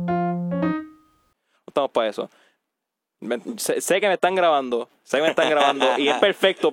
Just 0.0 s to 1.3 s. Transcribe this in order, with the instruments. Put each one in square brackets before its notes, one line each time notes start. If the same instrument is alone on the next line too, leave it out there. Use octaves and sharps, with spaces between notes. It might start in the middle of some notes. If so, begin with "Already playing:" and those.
Already playing: [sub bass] F3
[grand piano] F4
C#4
D#4